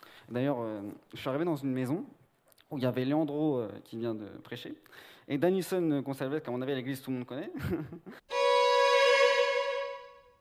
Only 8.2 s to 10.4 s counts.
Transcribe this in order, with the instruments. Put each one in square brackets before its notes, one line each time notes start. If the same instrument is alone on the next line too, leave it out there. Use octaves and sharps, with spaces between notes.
[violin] B4 C#5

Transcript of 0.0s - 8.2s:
D'ailleurs, euh, je suis arrivé dans une maison où il y avait Leandro euh, qui vient de prêcher et Danison Gonçalves, qu'à mon avis à l'église tout le monde connaît.